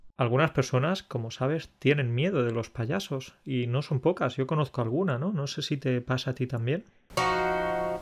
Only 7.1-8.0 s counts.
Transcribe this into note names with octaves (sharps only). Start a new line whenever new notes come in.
F3 D#4 F#4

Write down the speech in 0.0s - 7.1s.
Algunas personas, como sabes, tienen miedo de los payasos y no son pocas. Yo conozco alguna, ¿no? No sé si te pasa a ti también.